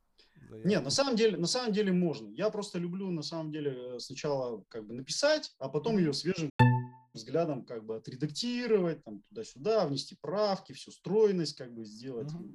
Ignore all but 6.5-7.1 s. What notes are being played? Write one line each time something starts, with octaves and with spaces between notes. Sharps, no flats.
B2 A5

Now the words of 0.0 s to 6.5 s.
Нет, на самом деле, на самом деле можно. Я просто люблю на самом деле э, сначала как бы написать, а потом ее свежим